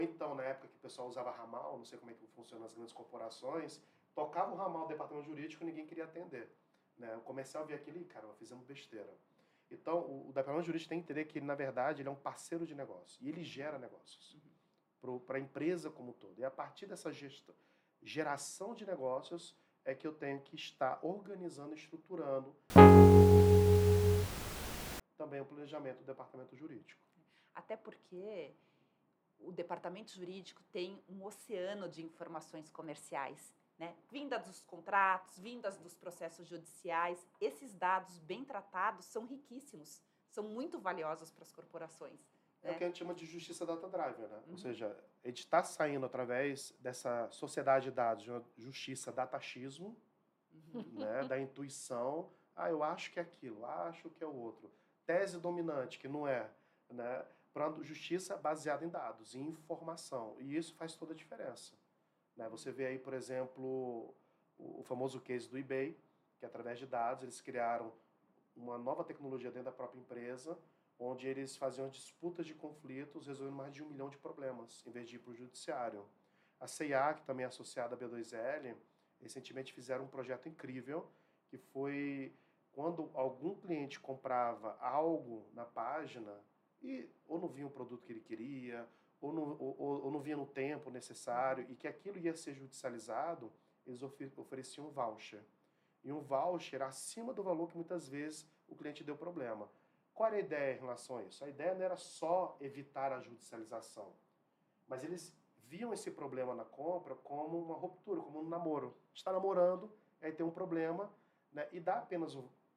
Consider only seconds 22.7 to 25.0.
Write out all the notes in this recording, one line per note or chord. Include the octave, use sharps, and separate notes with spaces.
F#2 G#4